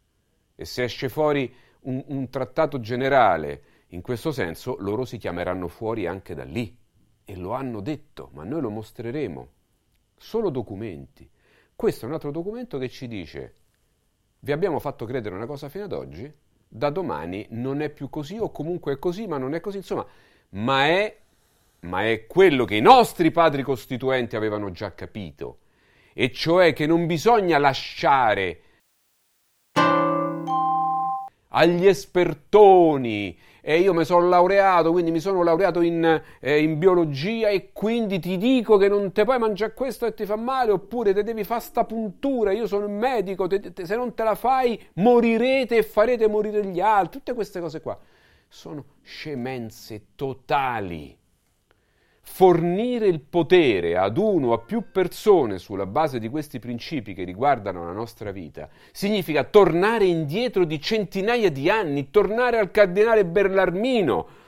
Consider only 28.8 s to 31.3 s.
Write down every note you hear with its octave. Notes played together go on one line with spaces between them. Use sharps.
E3 D4 C5 C#5 D6
G5 C6